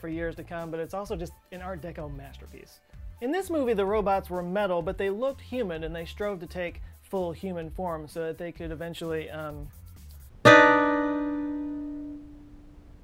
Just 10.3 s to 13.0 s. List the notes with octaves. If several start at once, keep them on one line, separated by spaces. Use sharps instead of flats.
D4 D#4 B4 D5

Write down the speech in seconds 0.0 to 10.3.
for years to come, but it's also just an Art Deco masterpiece. In this movie, the robots were metal, but they looked human and they strove to take full human form so that they could eventually um,